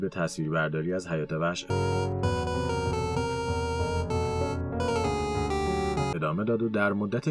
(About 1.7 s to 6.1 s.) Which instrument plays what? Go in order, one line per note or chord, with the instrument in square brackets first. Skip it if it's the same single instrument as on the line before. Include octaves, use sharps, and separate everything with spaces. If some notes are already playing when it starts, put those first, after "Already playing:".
Already playing: [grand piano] G1 C#3 F#3 [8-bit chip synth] A#4
[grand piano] F#3
[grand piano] E2 [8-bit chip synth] B4
[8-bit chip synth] B4
[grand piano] C3
[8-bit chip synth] A#4
[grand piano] E1
[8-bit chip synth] A4
[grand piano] C3 [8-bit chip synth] A#4
[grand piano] E2
F1
[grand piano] B2 [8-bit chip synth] A4
[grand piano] C#4
A#3
[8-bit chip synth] B4
A#4
A4
[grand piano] D2 [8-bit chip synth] G#4
[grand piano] D2
[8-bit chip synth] G4
[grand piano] F#3
[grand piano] C#3 [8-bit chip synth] G#4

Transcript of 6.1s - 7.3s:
ادامه داد و در مدت